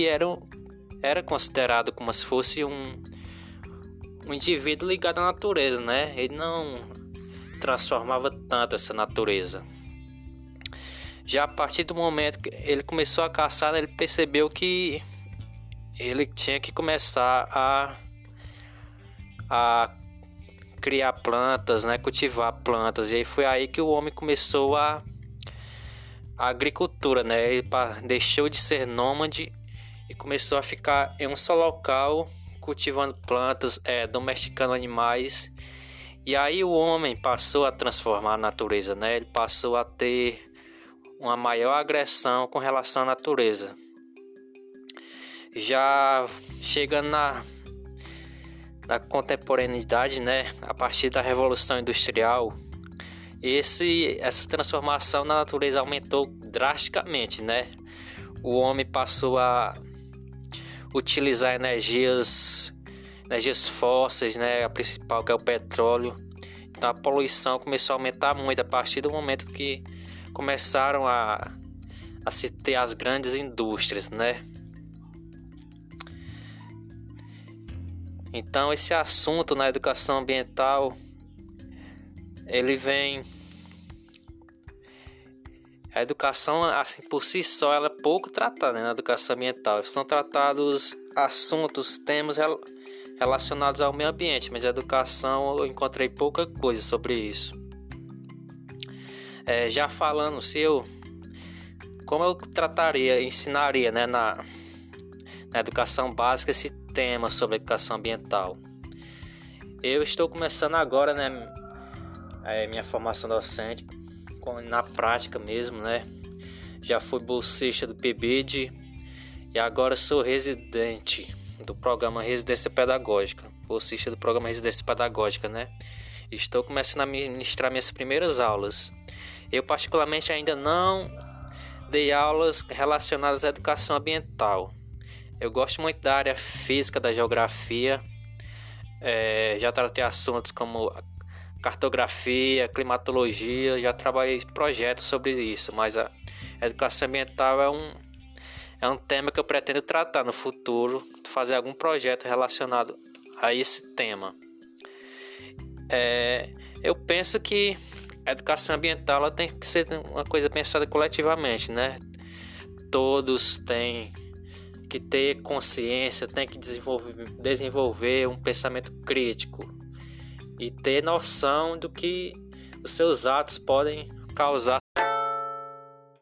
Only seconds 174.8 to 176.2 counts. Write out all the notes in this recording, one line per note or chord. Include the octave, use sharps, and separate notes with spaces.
C#3 A4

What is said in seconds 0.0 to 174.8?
era, era considerado como se fosse um, um indivíduo ligado à natureza, né? Ele não transformava tanto essa natureza. Já a partir do momento que ele começou a caçar, né, ele percebeu que ele tinha que começar a, a criar plantas, né, cultivar plantas. E aí foi aí que o homem começou a, a agricultura, né? Ele deixou de ser nômade e começou a ficar em um só local cultivando plantas, é, domesticando animais. E aí o homem passou a transformar a natureza, né? Ele passou a ter uma maior agressão com relação à natureza já chegando na, na contemporaneidade, né, a partir da Revolução Industrial, esse, essa transformação na natureza aumentou drasticamente, né? O homem passou a utilizar energias, energias fósseis, né? A principal que é o petróleo. Então a poluição começou a aumentar muito a partir do momento que começaram a, a se ter as grandes indústrias, né? Então esse assunto na educação ambiental ele vem a educação assim por si só ela é pouco tratada né, na educação ambiental. São tratados assuntos, temas relacionados ao meio ambiente, mas a educação eu encontrei pouca coisa sobre isso. É, já falando, se eu como eu trataria, ensinaria, né, na, na educação básica esse tema sobre educação ambiental. Eu estou começando agora, né, a minha formação docente, na prática mesmo, né? Já fui bolsista do PIBID e agora sou residente do programa Residência Pedagógica, bolsista do programa Residência Pedagógica, né? Estou começando a ministrar minhas primeiras aulas. Eu particularmente ainda não dei aulas relacionadas à educação ambiental. Eu gosto muito da área física, da geografia. É, já tratei assuntos como cartografia, climatologia, já trabalhei projetos sobre isso, mas a educação ambiental é um, é um tema que eu pretendo tratar no futuro, fazer algum projeto relacionado a esse tema. É, eu penso que a educação ambiental tem que ser uma coisa pensada coletivamente, né? Todos têm que ter consciência, tem que desenvolver, desenvolver um pensamento crítico e ter noção do que os seus atos podem causar